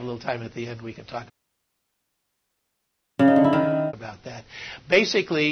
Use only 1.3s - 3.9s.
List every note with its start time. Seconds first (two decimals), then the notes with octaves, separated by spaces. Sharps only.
3.19 C#3
3.28 D#4
3.36 D3
3.44 E4
3.53 D#3